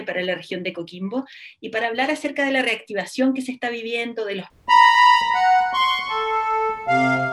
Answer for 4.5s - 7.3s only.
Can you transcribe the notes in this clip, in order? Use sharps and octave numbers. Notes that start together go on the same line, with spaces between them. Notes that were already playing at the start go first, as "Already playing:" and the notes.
A#5 B5
F#5
C6 C#6
A4
C3 F5